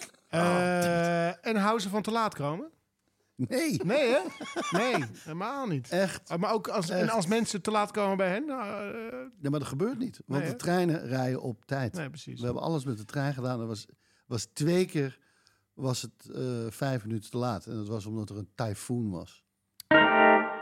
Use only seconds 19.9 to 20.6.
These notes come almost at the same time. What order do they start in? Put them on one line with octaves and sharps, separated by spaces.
D#4 A#4 C5 A3 G4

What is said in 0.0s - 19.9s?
Eh, en houden ze van te laat komen? Nee, Nee, hè? Nee, helemaal niet. echt. Uh, maar ook als, en als mensen te laat komen bij hen? Nou, eh, Nee, maar dat gebeurt niet. Want Nee, de treinen rijden op tijd. nee, precies. We hebben alles met de trein gedaan. Er was, was twee keer was het eh, vijf minuten te laat. En dat was omdat er een tyfoon was.